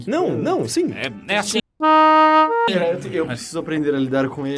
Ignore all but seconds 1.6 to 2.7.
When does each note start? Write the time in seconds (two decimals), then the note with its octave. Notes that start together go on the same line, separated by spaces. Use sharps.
1.82 D#4
2.50 A#4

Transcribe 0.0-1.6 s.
que- Não, não, sim. É, é assim.